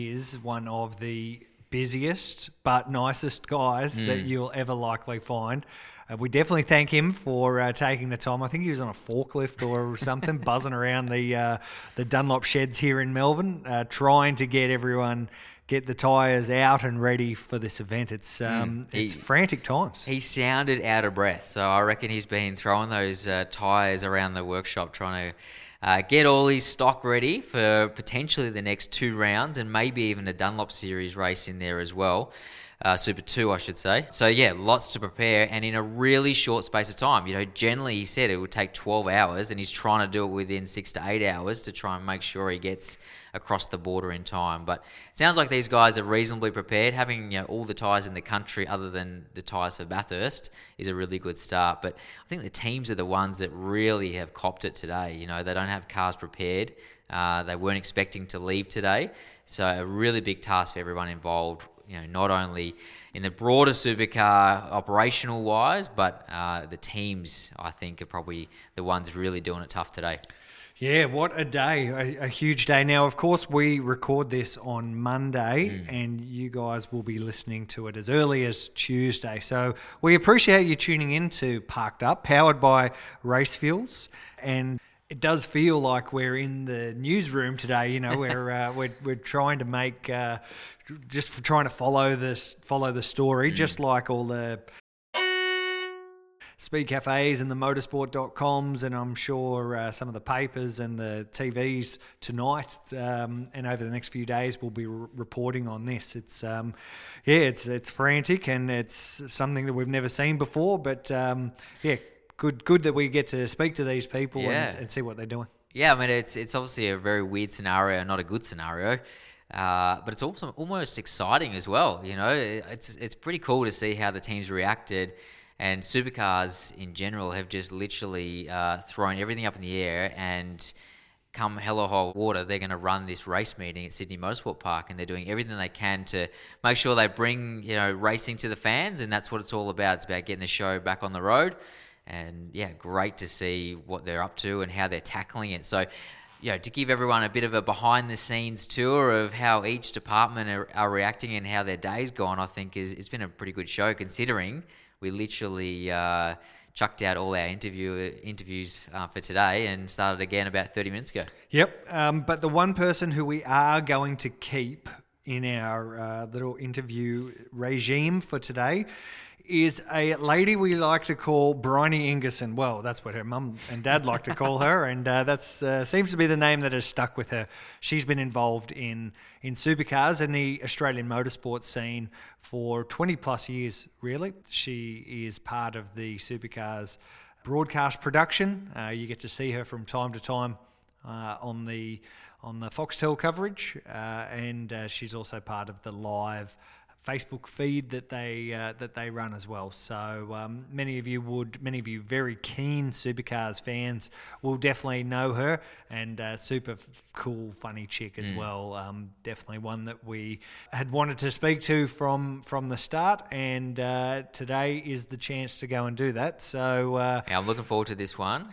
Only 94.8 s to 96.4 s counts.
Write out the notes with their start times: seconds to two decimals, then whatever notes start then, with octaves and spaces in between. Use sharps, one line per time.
95.14 F#4